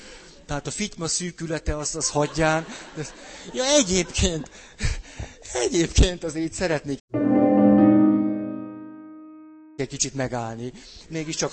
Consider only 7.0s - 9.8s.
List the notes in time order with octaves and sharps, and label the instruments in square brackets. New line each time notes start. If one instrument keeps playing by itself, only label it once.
[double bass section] B2 G#3 C4 [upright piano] D4
[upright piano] D4
D4
D#4